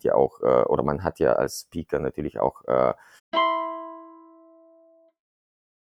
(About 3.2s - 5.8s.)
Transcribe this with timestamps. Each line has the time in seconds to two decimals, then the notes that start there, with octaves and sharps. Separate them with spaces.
3.33 E4 B5 C6